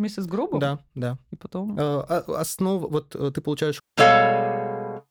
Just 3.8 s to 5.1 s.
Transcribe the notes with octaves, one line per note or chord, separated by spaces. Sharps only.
B2 G3 G#3 A4 C#5 F5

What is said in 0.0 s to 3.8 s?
вместе с гробом? Да, да. И потом? Э, основа, вот э, ты получаешь